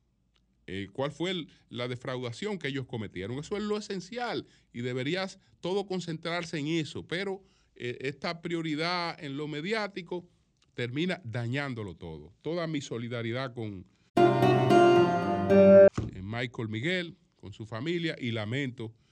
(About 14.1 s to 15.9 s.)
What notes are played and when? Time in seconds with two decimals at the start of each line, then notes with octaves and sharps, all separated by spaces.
14.17 C3 F4
14.42 C3 F#4
14.70 C3 F4
14.96 F3
15.22 G2
15.50 G3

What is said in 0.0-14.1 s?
Eh, cuál fue la defraudación que ellos cometieron. Eso es lo esencial y deberías todo concentrarse en eso. Pero eh, esta prioridad en lo mediático termina dañándolo todo. Toda mi solidaridad con